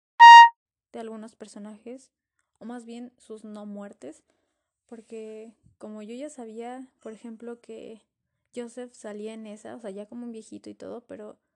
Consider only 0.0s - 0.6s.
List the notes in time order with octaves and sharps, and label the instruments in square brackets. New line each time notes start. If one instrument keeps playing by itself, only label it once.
[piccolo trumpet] A#5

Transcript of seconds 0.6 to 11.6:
de algunos personajes, o más bien sus no muertes, porque como yo ya sabía, por ejemplo, que Joseph salía en esa, o sea, ya como un viejito y todo, pero